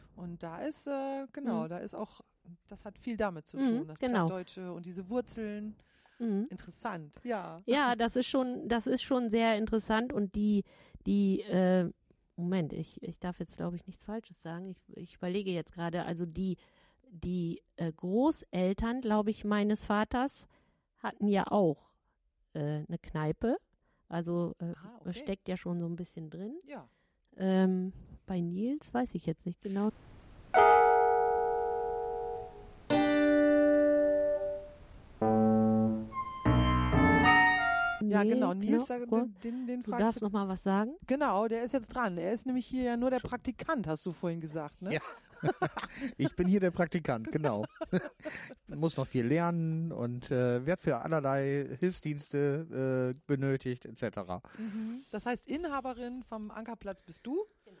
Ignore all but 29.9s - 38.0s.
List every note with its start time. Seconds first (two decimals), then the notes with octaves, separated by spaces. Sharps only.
30.54 G#4 A#4 E5 F#5
32.90 D4 G4
35.22 A2
36.14 C6
36.45 B1
36.92 E1 A#1 F2 A4
37.23 F#5 A#5 D#6 C#7
37.59 F5